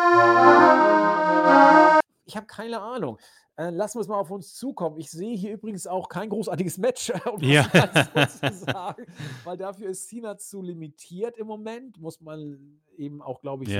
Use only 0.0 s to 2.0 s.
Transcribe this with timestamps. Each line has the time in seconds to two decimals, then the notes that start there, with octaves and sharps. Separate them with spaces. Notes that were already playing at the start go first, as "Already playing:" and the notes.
Already playing: F4
0.14 A#2
0.35 C4
0.46 D4
0.58 F3 D#4
0.80 G#3
1.02 F3
1.25 F3
1.47 C#4
1.69 F3